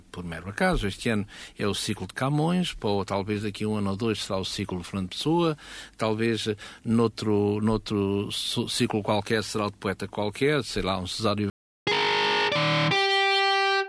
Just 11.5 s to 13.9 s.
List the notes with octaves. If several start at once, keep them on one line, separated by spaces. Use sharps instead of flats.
G#4 A#4
D#3 D5
G4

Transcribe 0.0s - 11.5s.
por mero acaso, este ano é o ciclo de Camões, ou talvez daqui a um ano ou dois será o ciclo de Fernando Pessoa, talvez eh, noutro, noutro ciclo qualquer será o de poeta qualquer, sei lá, um Cesário